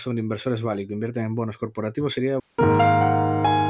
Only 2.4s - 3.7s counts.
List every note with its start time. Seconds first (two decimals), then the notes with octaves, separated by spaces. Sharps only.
2.58 G#2 D#3 A#3 A#4
2.79 F5
3.01 F#5
3.44 G#5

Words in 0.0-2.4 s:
sobre inversores value que invierten en bonos corporativos sería